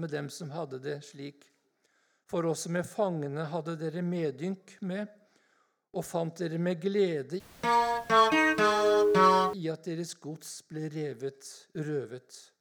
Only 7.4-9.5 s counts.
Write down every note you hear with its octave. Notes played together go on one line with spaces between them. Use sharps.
A#3
A3
D#4
G#3
F#3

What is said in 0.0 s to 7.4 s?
med dem som hadde det slik. For også med fangene hadde dere medynk med, og fant dere med glede